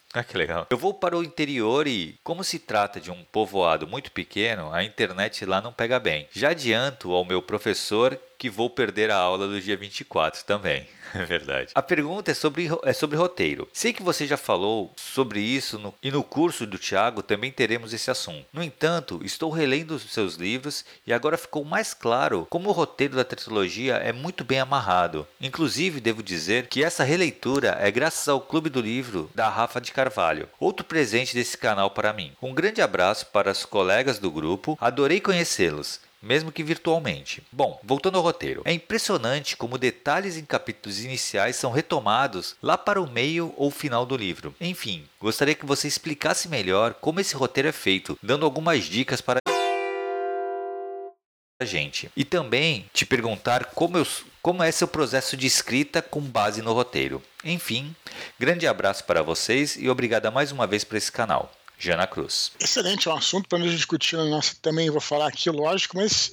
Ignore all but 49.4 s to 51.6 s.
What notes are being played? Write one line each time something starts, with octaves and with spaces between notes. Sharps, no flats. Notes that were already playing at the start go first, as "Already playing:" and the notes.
F4 G4 B4